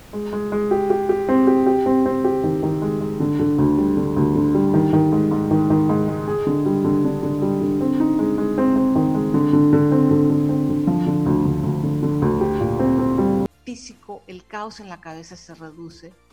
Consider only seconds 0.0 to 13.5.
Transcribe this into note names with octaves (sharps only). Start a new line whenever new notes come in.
G#3
G#3
G#3
G4
G4
G4
C4
G4
G4
C4
C4
G4
D#3
D#3
G#3
G#3
D3
D3
D2
G3
D3
D2
D3
G3
D#3
D#3
G#2
G#2
D#3
D#3
G#2
G#3
G#4
D3
G3
D3
D4
D3
G3
D3
C4
D#4
G#3
G#3
C4
C4
D#3
G#3
D3
D3
D3
C4
D3
D3
C4
D3
F3
D3
D2
D2
D2
D3
D3
D2
G4
A#2
C4
C4
G3